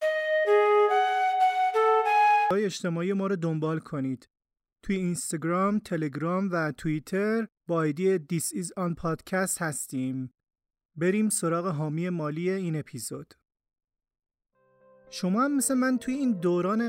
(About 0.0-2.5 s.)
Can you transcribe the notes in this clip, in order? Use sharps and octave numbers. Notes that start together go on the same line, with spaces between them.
D#5
G#4
F#5
F#5
A4
G#5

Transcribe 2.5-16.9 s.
های اجتماعی ما رو دنبال کنید. توی اینستاگرام، تلگرام و توییتر با ایدی This is on podcast هستیم. بریم سراغ حامی مالی این اپیزود. شما هم مثل من توی این دوران